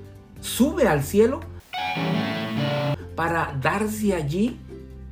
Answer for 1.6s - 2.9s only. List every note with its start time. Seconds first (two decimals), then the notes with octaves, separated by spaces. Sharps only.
1.74 F#5 G#5
1.96 E3 G3 C#4
2.14 A2 A3
2.57 C#3 C#4 D5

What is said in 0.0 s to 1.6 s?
sube al cielo